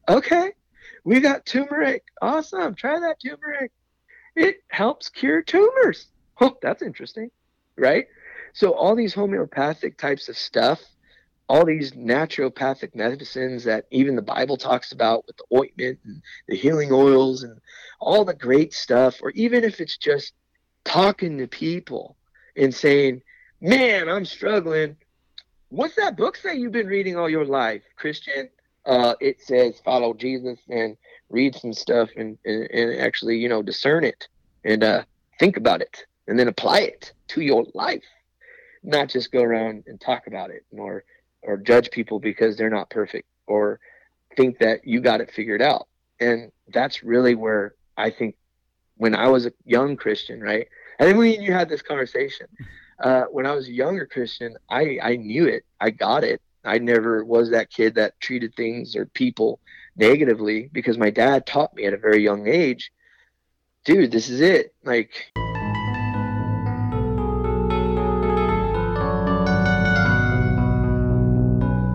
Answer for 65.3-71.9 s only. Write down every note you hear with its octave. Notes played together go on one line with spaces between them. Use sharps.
A1 B5
A5
G#2
B5
B3
A5
G#2 B4
A1
B3
B1 A4
B2 G#4
F#3 A4
F#3 A4
F#3 G#4
A3 A4
G#4
A4
G#1 A4
F3 B4
D5
F#2 C#5
F#2 D5
F#5
G#1
F#5
G#1
F#5
F5
B2 F#5
B1
B2
B2
B1
B1
C#4 B4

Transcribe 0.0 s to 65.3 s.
Okay. We got turmeric. Awesome. Try that turmeric. It helps cure tumors oh, that's interesting, right? So all these homeopathic types of stuff, all these naturopathic medicines that even the Bible talks about with the ointment and the healing oils and all the great stuff, or even if it's just talking to people and saying, man, I'm struggling. What's that book say you've been reading all your life, Christian? Uh, it says follow Jesus and read some stuff and, and, and actually, you know, discern it and uh, think about it and then apply it to your life, not just go around and talk about it or or judge people because they're not perfect or think that you got it figured out. And that's really where I think when I was a young Christian, right? I think when you had this conversation, uh, when I was a younger Christian, I, I knew it. I got it. I never was that kid that treated things or people negatively because my dad taught me at a very young age dude, this is it. Like,